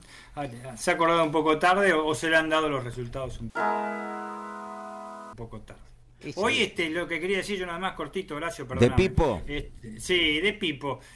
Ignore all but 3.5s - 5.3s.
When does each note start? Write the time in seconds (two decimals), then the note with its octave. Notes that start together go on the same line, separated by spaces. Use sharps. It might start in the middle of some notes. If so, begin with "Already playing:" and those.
3.55 G#3 B3 E4 A#4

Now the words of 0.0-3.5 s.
Ah, ¿Se ha acordado un poco tarde o, o se le han dado los resultados un